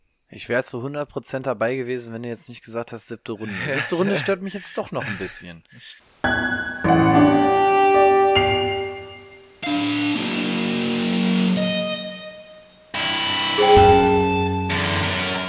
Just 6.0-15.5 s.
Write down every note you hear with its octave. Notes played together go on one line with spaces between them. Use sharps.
F#6 G#6
A1 F#5
D4 G4
D5
C7 F7
D4 F5
F#3 A#3
D#5
G2 E4
G#4 C5 G5
F#2 C#4 F5 G5 A5
E2 D3
F#2 A#4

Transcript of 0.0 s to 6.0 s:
Ich wäre zu 100% dabei gewesen, wenn du jetzt nicht gesagt hast, siebte Runde. Siebte Runde stört mich jetzt doch noch ein bisschen.